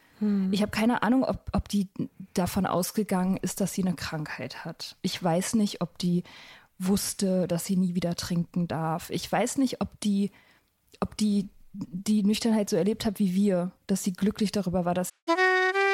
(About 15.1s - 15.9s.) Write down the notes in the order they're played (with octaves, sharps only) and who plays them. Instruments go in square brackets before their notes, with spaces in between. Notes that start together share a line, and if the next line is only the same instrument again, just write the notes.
[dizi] E4
F#4
G4